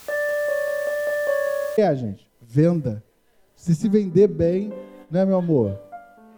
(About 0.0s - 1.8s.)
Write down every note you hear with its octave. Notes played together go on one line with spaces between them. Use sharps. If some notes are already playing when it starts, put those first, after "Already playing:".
D5
D5
C#5
D5
D5
D5
C#5
D5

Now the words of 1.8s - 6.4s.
é, gente? Venda. Se se vender bem, né, meu amor?